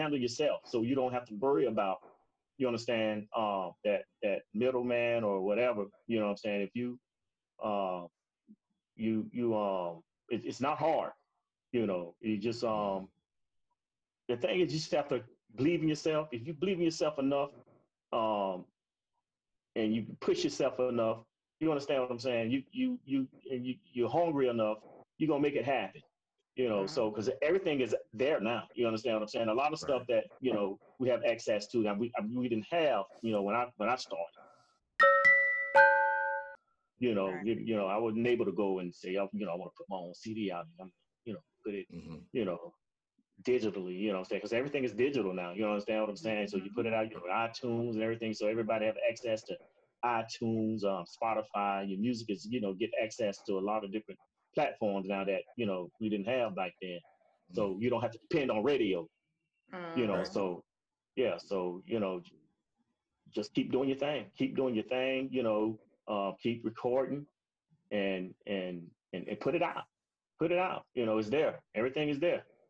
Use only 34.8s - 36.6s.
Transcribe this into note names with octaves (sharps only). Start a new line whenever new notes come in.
C#5 E6 A#6
B6
C#5 A5 F#6 G6